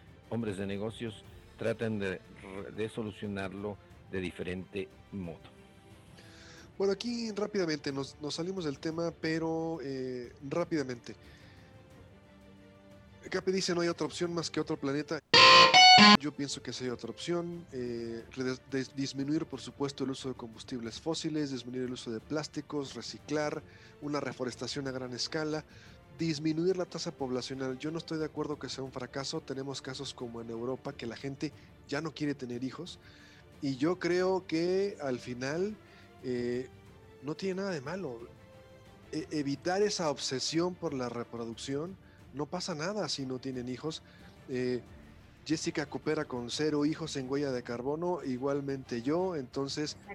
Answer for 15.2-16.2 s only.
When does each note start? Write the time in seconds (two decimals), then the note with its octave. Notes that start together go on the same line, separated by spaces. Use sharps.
15.34 A#4 C5
15.74 F#5
15.98 G#3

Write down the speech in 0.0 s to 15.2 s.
hombres de negocios tratan de, solucionarlo de diferente modo. Bueno, aquí rápidamente nos, salimos del tema, pero eh, rápidamente. Cape dice no hay otra opción más que otro planeta.